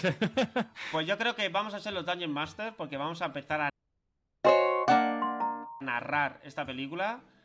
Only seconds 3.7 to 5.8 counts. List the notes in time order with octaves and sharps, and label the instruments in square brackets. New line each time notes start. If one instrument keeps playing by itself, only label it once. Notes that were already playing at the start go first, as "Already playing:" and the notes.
[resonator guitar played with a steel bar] F#4 C5 C#5 [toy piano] D#5 G#5 C6
[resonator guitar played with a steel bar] A#3 D4 F#5 [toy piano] D6
[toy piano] C6
A#5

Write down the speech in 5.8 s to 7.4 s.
narrar esta película.